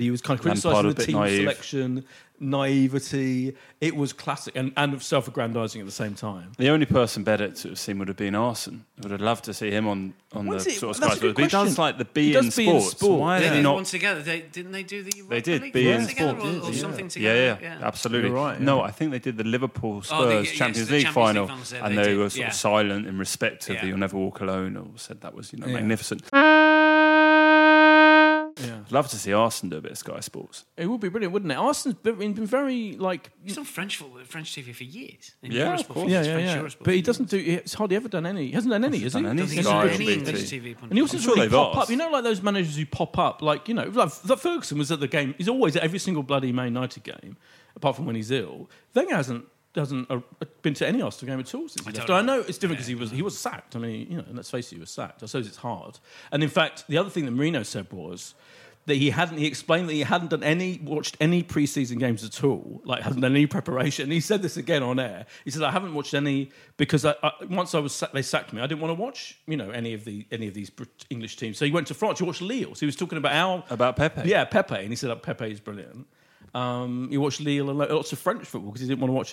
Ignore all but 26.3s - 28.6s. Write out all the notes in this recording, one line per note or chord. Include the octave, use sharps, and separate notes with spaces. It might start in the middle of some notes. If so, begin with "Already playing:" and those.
C#4
D#4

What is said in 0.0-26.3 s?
He was kind of criticising the team naive. selection, naivety. It was classic and, and self-aggrandizing at the same time. The only person better to have seen would have been Arsène. I would have loved to see him on, on the What's it- sort of that's Sky a Sports. But he does like the He B does in be in sports. sport. Why They is did he not? one together. They, didn't they do the They Europa did League be one in together sport. or, or Yeah. something Yeah, together? yeah, absolutely. You're right, No. I think they did the Liverpool oh, Spurs Oh, the- yes, Champions the League Champions League final, ones, yeah, and they they did, were sort yeah. of silent in respect of Yeah. the "You'll Never Walk Alone." Or said that was you know Yeah. magnificent.